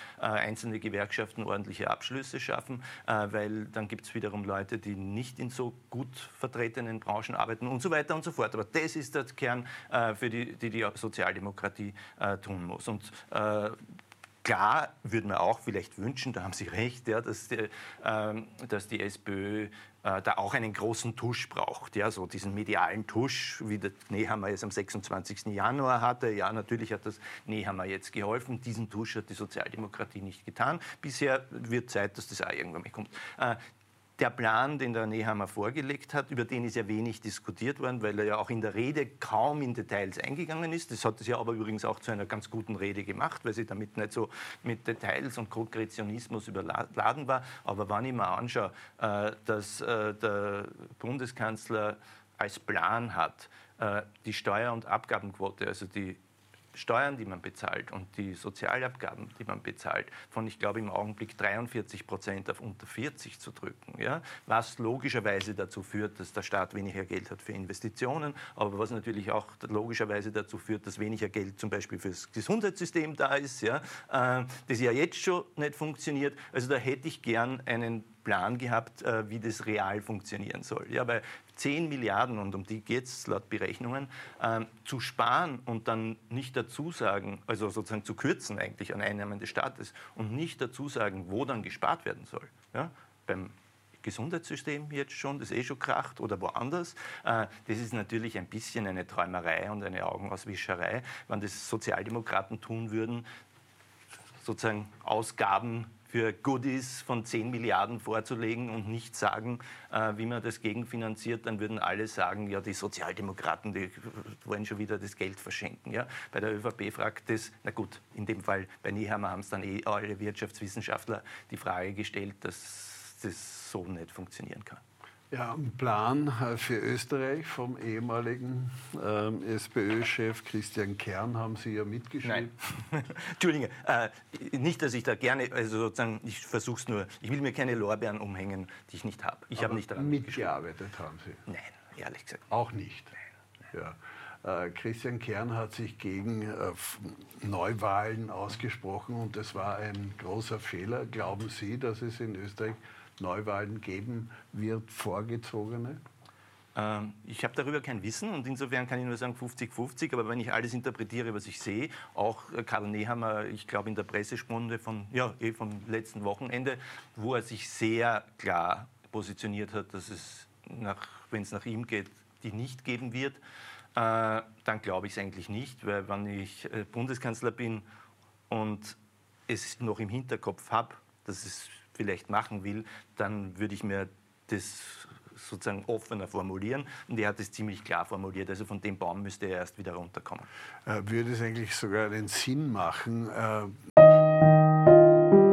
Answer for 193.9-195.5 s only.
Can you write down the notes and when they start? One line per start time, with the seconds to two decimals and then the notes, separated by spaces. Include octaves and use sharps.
193.97 D#3 D#5
194.41 D#3
194.87 F4 D#5
195.32 G3